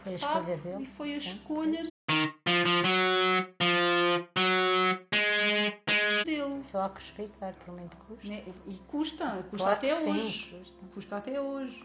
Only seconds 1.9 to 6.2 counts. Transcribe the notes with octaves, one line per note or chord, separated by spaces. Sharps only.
D#3
F3
F3
F#3
F3
F#3
G#3
G#3